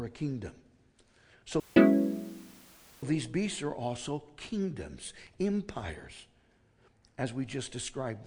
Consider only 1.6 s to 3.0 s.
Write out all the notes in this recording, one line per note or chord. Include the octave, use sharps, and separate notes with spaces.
F#3 G#3 B3 C#4 E4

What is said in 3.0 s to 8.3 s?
these beasts are also kingdoms, empires as we just described